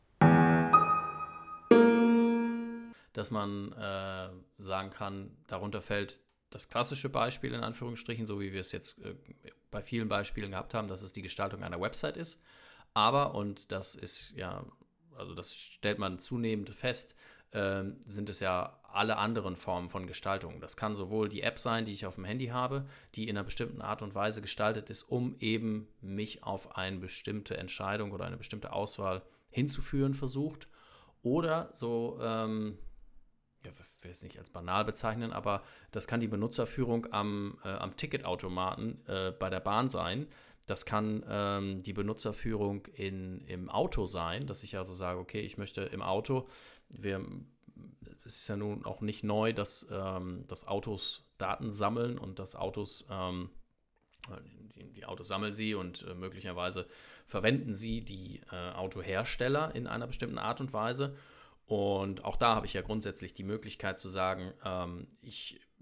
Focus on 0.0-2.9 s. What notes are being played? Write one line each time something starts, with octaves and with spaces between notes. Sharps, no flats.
E2
D#6
A#3